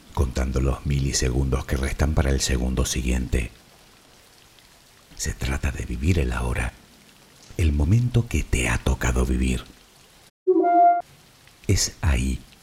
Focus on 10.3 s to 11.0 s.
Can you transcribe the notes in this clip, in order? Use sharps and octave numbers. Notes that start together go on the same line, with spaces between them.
F#4
E4
F5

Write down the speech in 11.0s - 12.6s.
Es ahí,